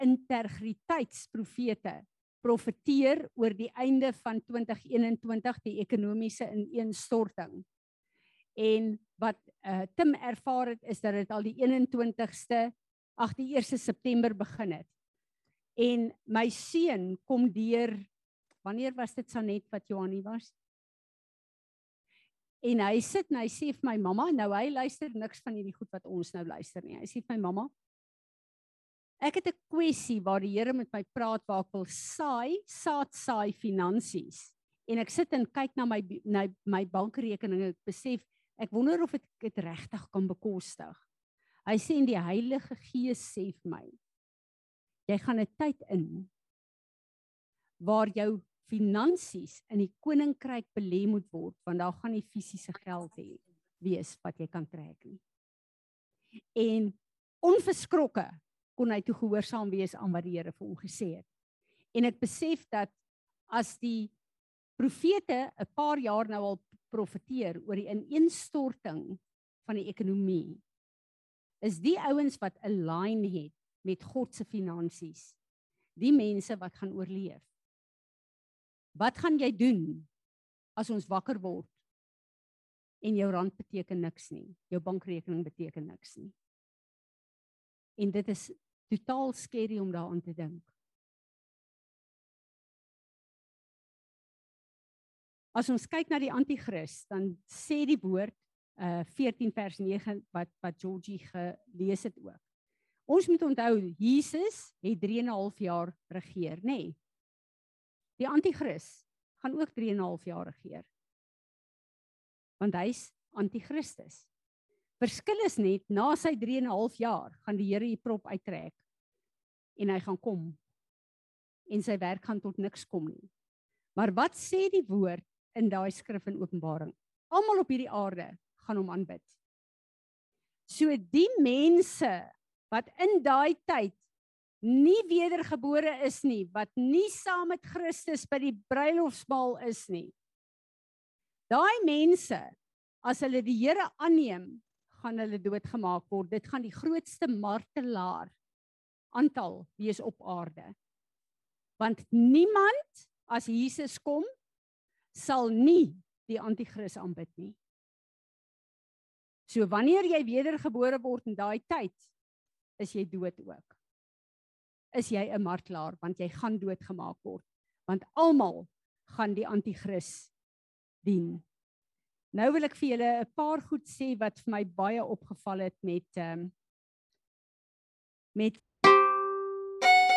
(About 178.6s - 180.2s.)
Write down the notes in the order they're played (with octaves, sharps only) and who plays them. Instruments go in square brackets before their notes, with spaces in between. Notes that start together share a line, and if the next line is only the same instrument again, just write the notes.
[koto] G4 C5
[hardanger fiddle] F#5